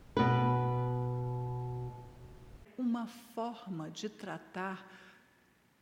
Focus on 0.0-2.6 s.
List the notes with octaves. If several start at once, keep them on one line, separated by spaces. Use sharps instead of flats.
B2 B4